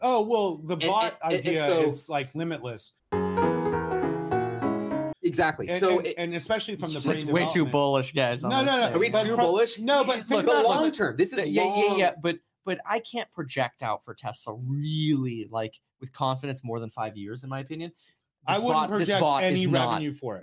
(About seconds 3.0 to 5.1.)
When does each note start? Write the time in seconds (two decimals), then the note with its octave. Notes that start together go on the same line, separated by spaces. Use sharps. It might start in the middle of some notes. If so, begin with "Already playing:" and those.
3.12 F#2 G#4
3.37 A#4
3.42 E3 B3 G#4
3.65 G#4
3.72 E2 A#4
3.91 F#4
4.02 C#3 E3 G#4
4.31 A#2 F#4
4.62 G#3 C#4 E4
4.91 C#3 D#4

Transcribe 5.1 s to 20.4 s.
exactly. And, so and, it- and especially from the It's brain way too bullish, guys. on No, no, no. thing. are we but too from- bullish? No, but Look, think the long term. This is yeah, yeah, yeah, but but I can't project out for Tesla really like with confidence more than five years, in my opinion. I wouldn't bot- project any not- revenue for it.